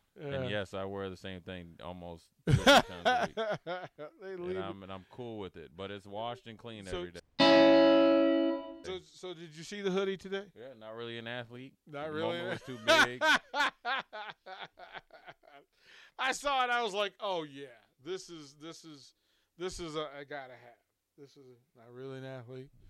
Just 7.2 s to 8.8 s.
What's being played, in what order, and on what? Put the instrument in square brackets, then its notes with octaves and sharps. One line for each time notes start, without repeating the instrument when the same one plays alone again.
[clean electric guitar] C#4 E4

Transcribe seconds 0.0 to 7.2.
And yes, I wear the same thing almost two or three times a week. they And I'm, and I'm cool with it. But it's washed and clean so, every day.